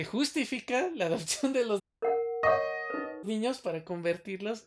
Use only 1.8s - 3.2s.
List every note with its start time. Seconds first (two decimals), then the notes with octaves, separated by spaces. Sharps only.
2.02 A#4 F#5
2.43 C#5 D#5 F#5 C#6
2.90 D#4 B4